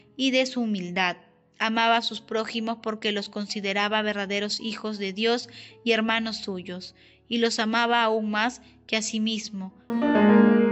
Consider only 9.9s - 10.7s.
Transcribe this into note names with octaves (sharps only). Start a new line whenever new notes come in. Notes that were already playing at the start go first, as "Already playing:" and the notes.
Already playing: A#3
D4
G#3
A#3